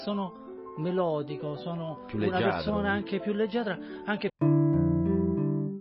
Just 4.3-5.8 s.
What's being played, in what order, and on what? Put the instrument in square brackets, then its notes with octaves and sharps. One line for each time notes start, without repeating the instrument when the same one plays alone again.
[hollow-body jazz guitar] D3 [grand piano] E4
[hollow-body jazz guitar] F2
G3
D3